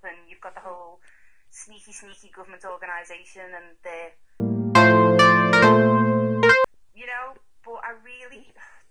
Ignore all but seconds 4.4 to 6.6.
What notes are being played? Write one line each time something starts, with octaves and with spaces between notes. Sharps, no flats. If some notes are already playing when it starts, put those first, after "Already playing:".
Already playing: A2 G3 A#3
A2 F3 A3 C5
D5
A#4
A#2 A3 C5
A#4
C5